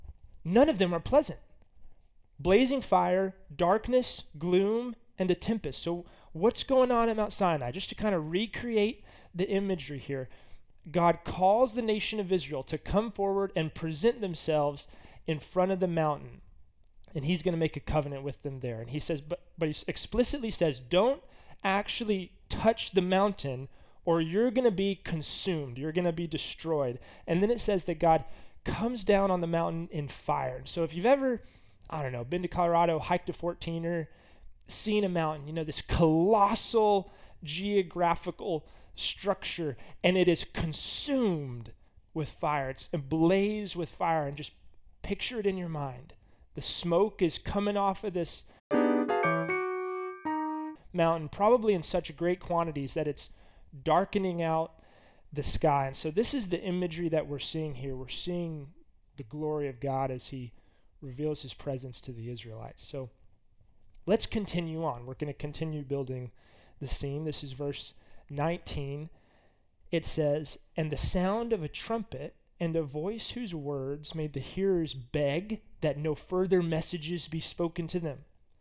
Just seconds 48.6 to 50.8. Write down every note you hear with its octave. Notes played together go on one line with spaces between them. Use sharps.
B3 D4 D#4 G4 G#4 D5
F#4 G#4 B4 F5 A5
E3 E4 C#5 D6 G6 C#7
F#4 C#7
D#4 A#5